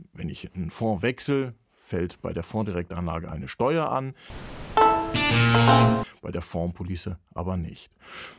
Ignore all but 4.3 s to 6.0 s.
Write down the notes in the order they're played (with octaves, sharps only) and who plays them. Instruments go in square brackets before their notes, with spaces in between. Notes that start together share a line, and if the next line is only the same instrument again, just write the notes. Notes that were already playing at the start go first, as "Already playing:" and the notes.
[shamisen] E4 A4
[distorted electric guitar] D4
A#2
[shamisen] A#3
C#3 E3 C4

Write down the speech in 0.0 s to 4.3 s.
Wenn ich einen Fonds wechsle, fällt bei der Fondsdirektanlage eine Steuer an,